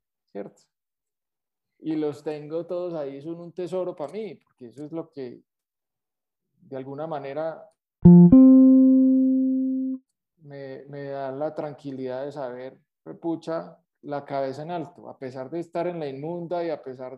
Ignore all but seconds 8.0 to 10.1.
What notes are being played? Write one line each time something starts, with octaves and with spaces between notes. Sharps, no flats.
F3
C4